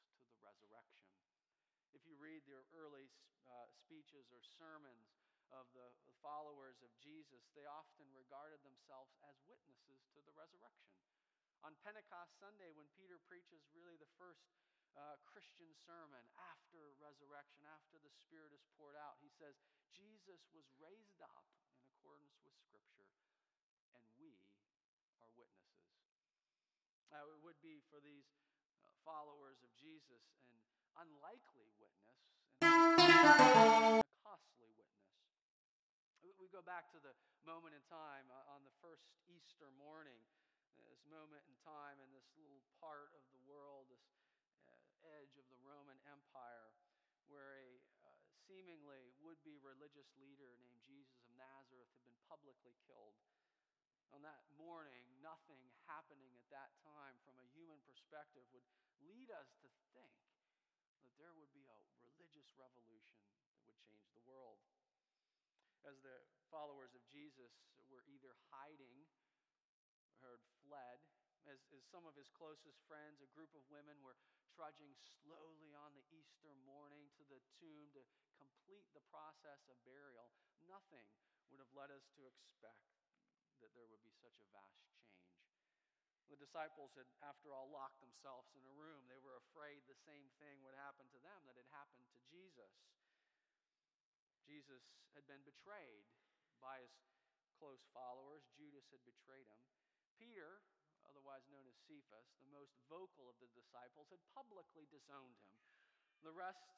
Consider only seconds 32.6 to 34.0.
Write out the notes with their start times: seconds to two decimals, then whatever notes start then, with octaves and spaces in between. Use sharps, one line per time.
32.62 E4
32.98 F4
33.08 E4
33.23 D4
33.39 B3
33.54 A3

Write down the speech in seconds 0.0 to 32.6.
to the resurrection. If you read their early uh, speeches or sermons of the followers of Jesus, they often regarded themselves as witnesses to the resurrection. On Pentecost Sunday, when Peter preaches really the first uh, Christian sermon after resurrection, after the Spirit is poured out, he says, Jesus was raised up in accordance with Scripture, and we are witnesses. Now, it would be for these uh, followers of Jesus an unlikely witness and